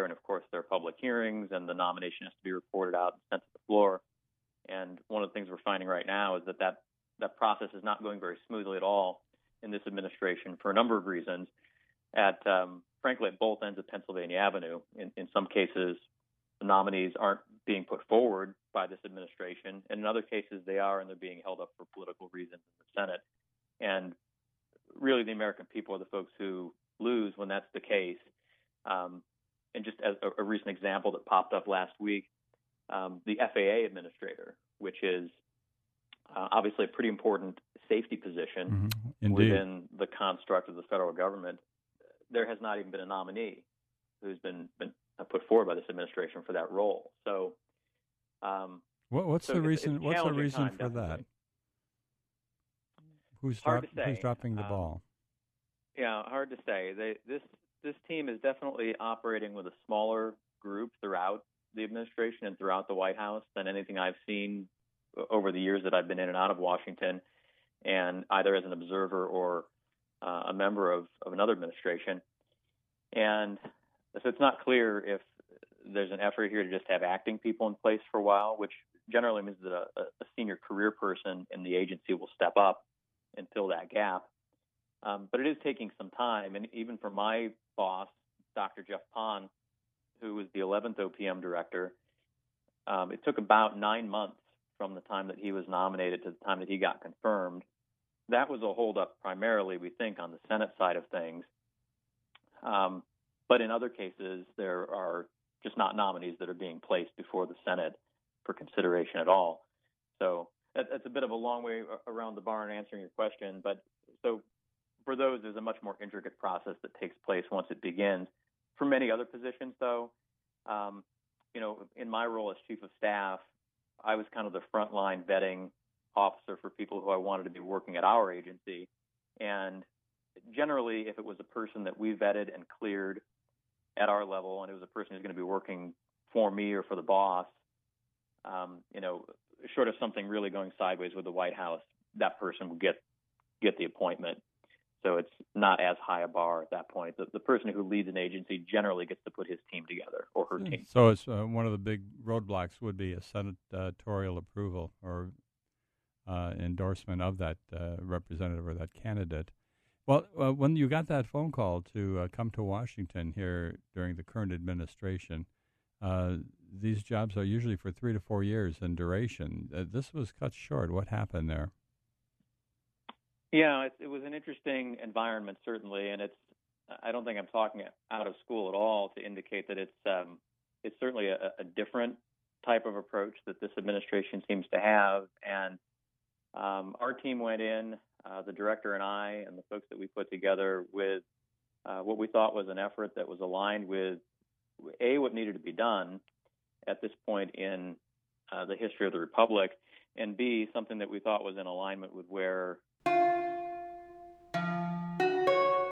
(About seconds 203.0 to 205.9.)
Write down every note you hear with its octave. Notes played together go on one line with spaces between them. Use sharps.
F4
F3
F#4
C#5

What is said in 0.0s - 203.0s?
And of course, there are public hearings, and the nomination has to be reported out and sent to the floor. And one of the things we're finding right now is that that, that process is not going very smoothly at all in this administration for a number of reasons. At um, frankly, at both ends of Pennsylvania Avenue, in, in some cases, nominees aren't being put forward by this administration, and in other cases they are, and they're being held up for political reasons in the Senate. And really, the American people are the folks who lose when that's the case. Um, and just as a, a, recent example that popped up last week, um, the FAA administrator, which is uh, obviously a pretty important safety position mm-hmm. within the construct of the federal government, there has not even been a nominee who's been, been put forward by this administration for that role. So, um, what, what's so the it's, reason? What's the reason for that? Who's, drop, who's dropping the um, ball? Yeah, hard to say. They, this this team is definitely operating with a smaller group throughout the administration and throughout the White House than anything I've seen over the years that I've been in and out of Washington, and either as an observer or uh, a member of, of another administration. And so it's not clear if there's an effort here to just have acting people in place for a while, which generally means that a, a senior career person in the agency will step up and fill that gap. Um, but it is taking some time, and even for my boss, Dr. Jeff Pon, who was the 11th OPM director, um, it took about nine months from the time that he was nominated to the time that he got confirmed. That was a holdup primarily, we think, on the Senate side of things. Um, but in other cases, there are just not nominees that are being placed before the Senate for consideration at all. So that, that's a bit of a long way around the barn answering your question. But so for those, there's a much more intricate process that takes place once it begins. for many other positions, though, um, you know, in my role as chief of staff, I was kind of the frontline vetting officer for people who I wanted to be working at our agency. And generally, if it was a person that we vetted and cleared at our level, and it was a person who's going to be working for me or for the boss, um, you know, short of something really going sideways with the White House, that person would get get the appointment. So it's not as high a bar at that point. The, the person who leads an agency generally gets to put his team together or her team. So it's uh, one of the big roadblocks would be a senatorial approval or uh, endorsement of that uh, representative or that candidate. Well, uh, when you got that phone call to uh, come to Washington here during the current administration, uh, these jobs are usually for three to four years in duration. Uh, this was cut short. What happened there? Yeah, it, it was an interesting environment, certainly, and it's. I don't think I'm talking out of school at all to indicate that it's um, it's certainly a, a different type of approach that this administration seems to have, and um, our team went in, uh, the director and I, and the folks that we put together with uh, what we thought was an effort that was aligned with a what needed to be done at this point in uh, the history of the republic, and b something that we thought was in alignment with where